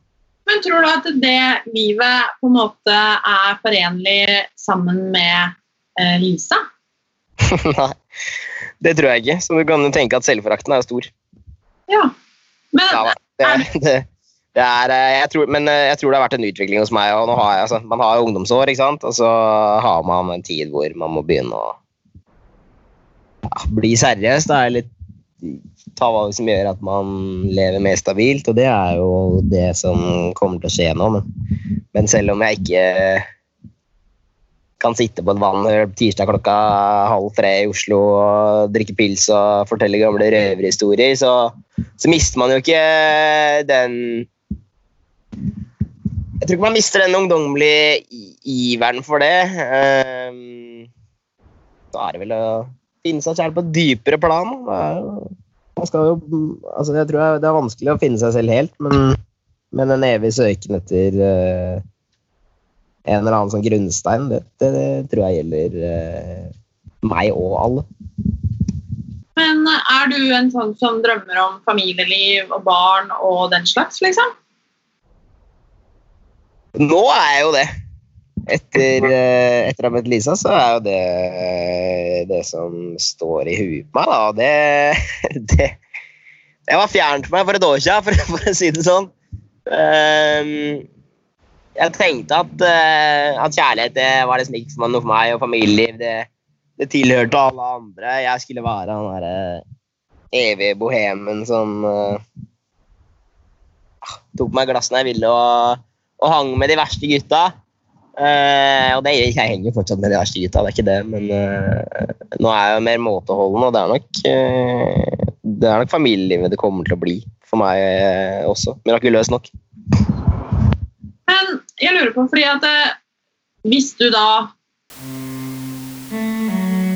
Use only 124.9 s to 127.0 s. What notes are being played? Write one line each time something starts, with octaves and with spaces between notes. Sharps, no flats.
C3
A3
F#3